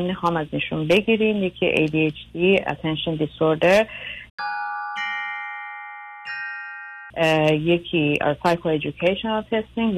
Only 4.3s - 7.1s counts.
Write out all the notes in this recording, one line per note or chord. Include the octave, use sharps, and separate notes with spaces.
G#5 A#5 D6 F6 F#6 G#6
F6 A#6 C7 D7 F#7 G7
F6 G6 G#6 A#6 D#7 F7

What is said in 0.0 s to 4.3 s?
می‌خوام از ایشون بگیرین یکی ADHD Attention Disorder